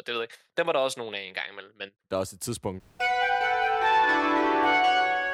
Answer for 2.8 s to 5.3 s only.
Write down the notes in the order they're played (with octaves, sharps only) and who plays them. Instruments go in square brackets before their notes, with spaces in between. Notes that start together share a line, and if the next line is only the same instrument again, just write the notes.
[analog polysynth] B4 [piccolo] F#5
[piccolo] G5
[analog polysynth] A4 [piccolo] F#5
[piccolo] G5
[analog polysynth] F#4 [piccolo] A5
[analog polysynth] D4
E4
G4
[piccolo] F#5
[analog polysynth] C#5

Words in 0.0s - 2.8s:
Det ved jeg ikke. Dem var der også nogle af en gang imellem, men Der er også et tidspunkt,